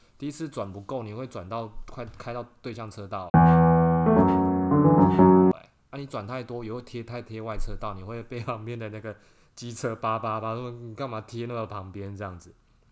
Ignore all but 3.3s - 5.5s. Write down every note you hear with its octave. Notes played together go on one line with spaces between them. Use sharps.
E2 E3
A3
F#2 F#3
D3
E3
F#2 F#3
F#2 F#3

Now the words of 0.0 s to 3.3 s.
第一次转不够，你会转到快开到对向车道。